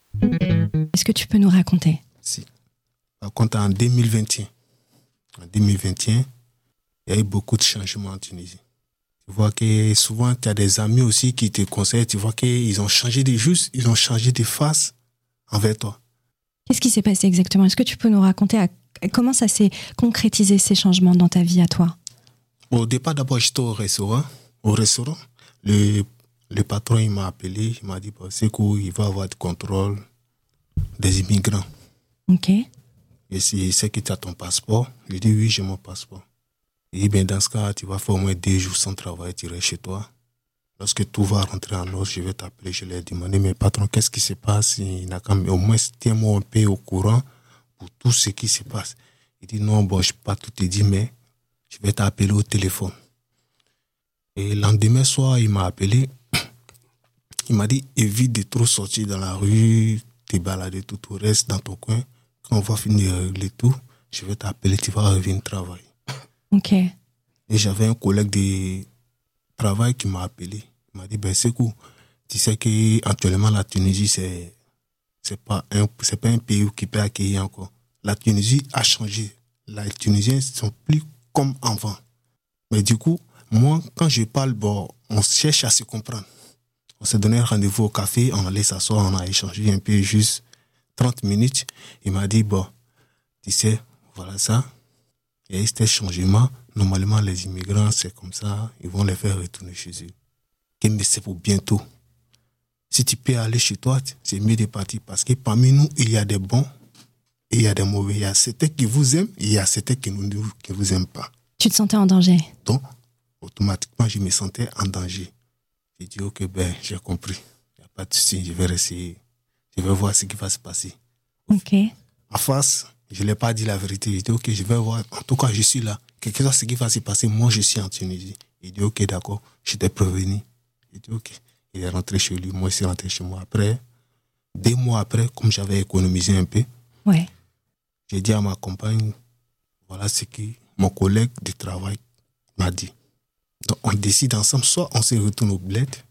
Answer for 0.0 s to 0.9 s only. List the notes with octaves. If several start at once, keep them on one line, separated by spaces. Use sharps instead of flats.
G#2
G#3 B3
E3
D#3 F#3
G#2 E3
D#3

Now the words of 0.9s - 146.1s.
Est-ce que tu peux nous raconter? Si. Par contre, en 2021, en 2021, il y a eu beaucoup de changements en Tunisie. Tu vois que souvent, tu as des amis aussi qui te conseillent, tu vois qu'ils ont changé de juste, ils ont changé de face envers toi. Qu'est-ce qui s'est passé exactement? Est-ce que tu peux nous raconter à, comment ça s'est concrétisé ces changements dans ta vie à toi? Au départ, d'abord, j'étais au restaurant. Au restaurant, le, le patron il m'a appelé, il m'a dit c'est cool, il va avoir du contrôle des immigrants. Ok. Et si c'est que tu as ton passeport, je dis oui, j'ai mon passeport. Il dit dans ce cas, tu vas faire au moins deux jours sans travail, tu restes chez toi. Lorsque tout va rentrer en ordre, je vais t'appeler. Je lui ai demandé, mais patron, qu'est-ce qui se passe? Il n'a au moins tiens-moi un peu au courant pour tout ce qui se passe. Il dit, non, bon, je ne peux pas tout te dire, mais je vais t'appeler au téléphone. Et le lendemain soir, il m'a appelé. Il m'a dit, évite de trop sortir dans la rue, te balader tout, tout reste dans ton coin. Quand on va finir régler tout, je vais t'appeler, tu vas revenir travailler. Ok. Et j'avais un collègue de travail qui m'a appelé. Il m'a dit, ben, c'est cool. Tu sais qu'actuellement, la Tunisie, c'est, c'est pas un, pas un pays qui peut accueillir encore. La Tunisie a changé. Les Tunisiens sont plus comme avant. Mais du coup, moi, quand je parle, bon, on cherche à se comprendre. On s'est donné rendez-vous au café, on allait s'asseoir, on a échangé un peu, juste 30 minutes. Il m'a dit, bon, tu sais, voilà ça. Il y a eu ce changement. Normalement, les immigrants, c'est comme ça, ils vont les faire retourner chez eux mais c'est pour bientôt. Si tu peux aller chez toi, c'est mieux de partir parce que parmi nous, il y a des bons et il y a des mauvais. Il y a certains qui vous aiment et il y a certains qui ne qui vous aiment pas. Tu te sentais en danger? Donc, automatiquement, je me sentais en danger. J'ai dit, ok, ben, j'ai compris. Il n'y a pas de souci, je vais rester. Je vais voir ce qui va se passer. Ok. En face, je ne l'ai pas dit la vérité. J'ai dit, ok, je vais voir. En tout cas, je suis là. Quelque chose ce qui va se passer, moi, je suis en Tunisie. Il dit, ok, d'accord, je t'ai prévenu. Il dit, OK. Il est rentré chez lui, moi aussi rentré chez moi. Après, deux mois après, comme j'avais économisé un peu, ouais. j'ai dit à ma compagne, voilà ce que mon collègue de travail m'a dit. Donc, on décide ensemble, soit on se retourne au bled,